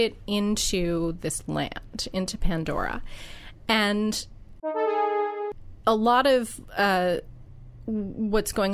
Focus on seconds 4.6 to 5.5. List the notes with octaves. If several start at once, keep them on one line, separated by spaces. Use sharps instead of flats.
D#4
A4
G#4